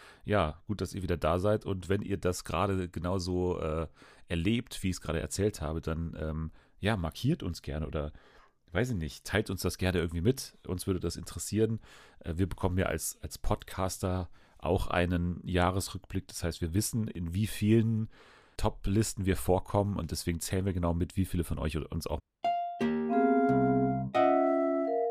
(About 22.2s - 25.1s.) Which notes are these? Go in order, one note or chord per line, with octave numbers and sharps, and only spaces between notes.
F5
A#3 G4
B3 C4 G#4 F5
C2
C#4 F4 D#5 E5 F#5 E6
A#4 F5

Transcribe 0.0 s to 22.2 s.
Ja, gut, dass ihr wieder da seid und wenn ihr das gerade genauso äh, erlebt, wie ich es gerade erzählt habe, dann ähm, ja, markiert uns gerne oder weiß ich nicht, teilt uns das gerne irgendwie mit. Uns würde das interessieren. Äh, Wir bekommen ja als, als Podcaster auch einen Jahresrückblick. Das heißt, wir wissen, in wie vielen Top-Listen wir vorkommen und deswegen zählen wir genau mit, wie viele von euch uns auch